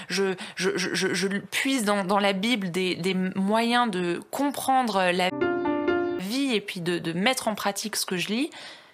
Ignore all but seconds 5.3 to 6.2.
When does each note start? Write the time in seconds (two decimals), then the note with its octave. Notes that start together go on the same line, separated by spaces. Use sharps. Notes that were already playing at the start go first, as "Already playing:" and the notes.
Already playing: C3 D4
5.41 F4
5.65 D4
5.88 F4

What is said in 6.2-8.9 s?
vie et puis de, de, mettre en pratique ce que je lis.